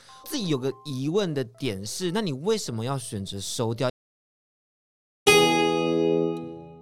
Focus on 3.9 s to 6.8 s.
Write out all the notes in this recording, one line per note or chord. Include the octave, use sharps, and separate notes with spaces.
E2 G#4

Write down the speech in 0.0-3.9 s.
自己有个疑问的点是，那你为什么要选择收掉？